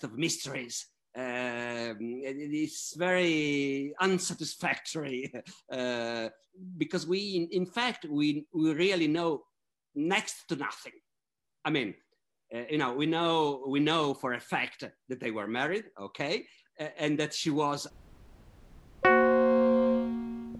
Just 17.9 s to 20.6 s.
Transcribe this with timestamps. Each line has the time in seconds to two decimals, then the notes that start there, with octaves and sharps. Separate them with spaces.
19.05 A#3 F#4 C5